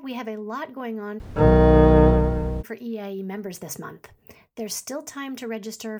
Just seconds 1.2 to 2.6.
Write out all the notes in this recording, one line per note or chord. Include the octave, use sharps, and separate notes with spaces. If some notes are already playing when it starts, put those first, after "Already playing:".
B1 D#3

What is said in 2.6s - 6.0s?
for EAIE members this month. There's still time to register